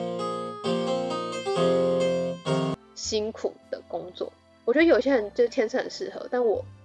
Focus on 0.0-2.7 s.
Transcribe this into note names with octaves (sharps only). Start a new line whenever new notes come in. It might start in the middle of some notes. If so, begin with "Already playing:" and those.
Already playing: A#2 F3
G#4
A#2 F3 G4
C4
D#4
C5
G4
F2 C3 F3 G#4
C5
F2 C3 D#3 A#4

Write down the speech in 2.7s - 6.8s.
辛苦的工作。我觉得有些人就天生很适合，但我